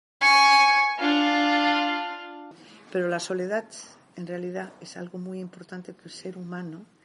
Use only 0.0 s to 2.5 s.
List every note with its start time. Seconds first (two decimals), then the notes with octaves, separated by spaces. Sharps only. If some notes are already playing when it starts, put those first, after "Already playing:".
0.21 G#5 C#6
0.98 D4 F4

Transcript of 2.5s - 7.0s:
pero la soledad en realidad es algo muy importante que el ser humano